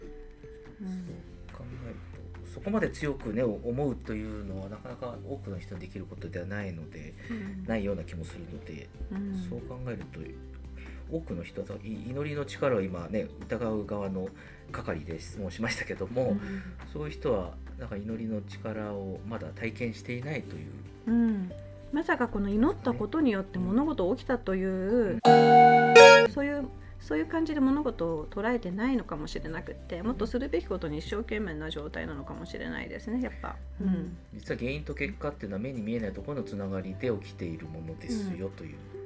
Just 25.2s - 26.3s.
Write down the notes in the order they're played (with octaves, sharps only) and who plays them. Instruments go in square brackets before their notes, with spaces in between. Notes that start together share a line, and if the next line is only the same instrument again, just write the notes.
[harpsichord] D#2 C#4 [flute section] F#5
[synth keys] A#4 A#5 G#6 [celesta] C#5 D#7